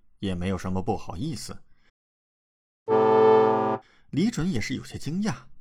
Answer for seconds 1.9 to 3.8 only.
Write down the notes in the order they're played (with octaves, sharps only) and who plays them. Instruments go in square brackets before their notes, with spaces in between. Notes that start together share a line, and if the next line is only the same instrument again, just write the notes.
[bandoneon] A2 C3 [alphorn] A4